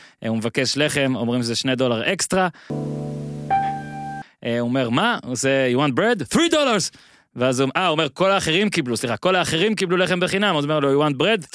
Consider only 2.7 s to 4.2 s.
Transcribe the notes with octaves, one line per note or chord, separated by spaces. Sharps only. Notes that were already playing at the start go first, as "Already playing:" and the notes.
Already playing: D2 D3 B3 E4
G5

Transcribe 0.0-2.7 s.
אה, הוא מבקש לחם, אומרים שזה שני דולר אקסטרה,